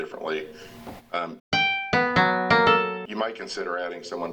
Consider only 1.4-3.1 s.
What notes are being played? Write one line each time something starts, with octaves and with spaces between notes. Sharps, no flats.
G5
B3
F#3
A#3
A4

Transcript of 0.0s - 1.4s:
differently. Um,